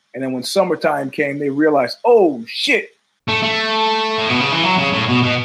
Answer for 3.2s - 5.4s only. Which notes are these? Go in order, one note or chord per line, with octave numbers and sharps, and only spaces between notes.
A3
A3
A2
B2
C#3
E3
F#3
C#3
A2
B2
B2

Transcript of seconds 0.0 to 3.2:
and then when summertime came, they realized, oh shit,